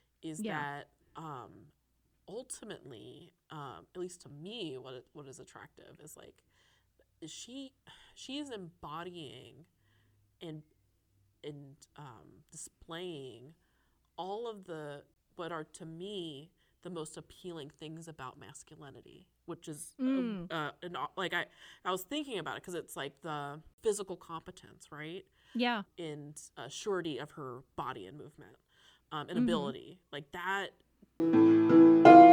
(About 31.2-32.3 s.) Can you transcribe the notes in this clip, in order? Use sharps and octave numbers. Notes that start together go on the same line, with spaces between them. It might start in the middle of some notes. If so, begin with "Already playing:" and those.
Already playing: E3
A2
E3
E3 F4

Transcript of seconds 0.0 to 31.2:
is Yeah. that um, ultimately, um, at least to me, what what is attractive is like she she is embodying and and um, displaying all of the what are to me the most appealing things about masculinity which is uh, uh, an, like i i was thinking about it because it's like the physical competence right? Yeah, and uh, surety of her body and movement um, Mm-hmm. and ability. Like that